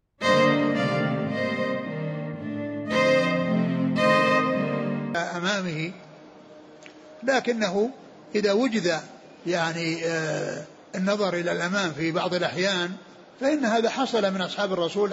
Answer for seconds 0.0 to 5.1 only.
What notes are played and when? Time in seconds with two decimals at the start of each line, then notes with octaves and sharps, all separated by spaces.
0.22 D3 G3 A#3 D4 C5 D#5
0.75 C3 D#3 A3 C4 D5 F5
1.29 C3 G3 A#3 C5 D#5
1.84 D#3 A#3 D4
2.37 A2 A3 D4
2.90 D3 F3 C4 C5 D#5
3.45 C3 F3 A3 C4
3.97 D#3 A3 C4 C5 D#5
4.51 D3 G3 A#3